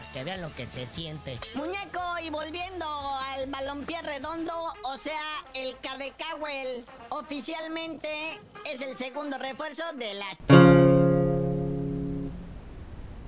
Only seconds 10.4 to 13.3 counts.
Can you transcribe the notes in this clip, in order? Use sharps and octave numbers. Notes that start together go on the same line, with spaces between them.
C#3 F3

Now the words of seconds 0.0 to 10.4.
Que vean lo que se siente. Muñeco, y volviendo al balompié redondo, o sea, el Cadecawel oficialmente es el segundo refuerzo de las